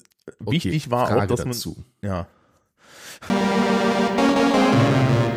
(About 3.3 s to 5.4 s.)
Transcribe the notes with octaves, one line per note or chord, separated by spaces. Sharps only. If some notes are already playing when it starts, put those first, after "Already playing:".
Already playing: G3 A#3
A#3 C#4
A#3 C#4
G#3 C4
A#2 C#3
C3
A#2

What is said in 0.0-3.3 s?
okay, wichtig war Frage auch, dass dazu. man ja.